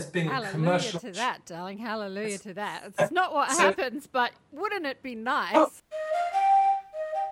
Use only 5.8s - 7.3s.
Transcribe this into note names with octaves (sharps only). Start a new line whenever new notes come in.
D#5
F5
G5
D#5
G5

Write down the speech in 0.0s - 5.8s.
being Hallelujah a commercial. to that, darling. Hallelujah to that. It's not what so, happens, but wouldn't it be nice?